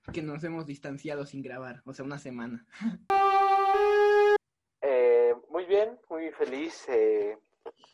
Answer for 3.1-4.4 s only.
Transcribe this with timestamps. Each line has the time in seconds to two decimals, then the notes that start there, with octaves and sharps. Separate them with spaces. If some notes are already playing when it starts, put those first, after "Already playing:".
Already playing: G4
3.74 G#4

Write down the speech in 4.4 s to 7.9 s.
Eh, muy bien, muy feliz, eh,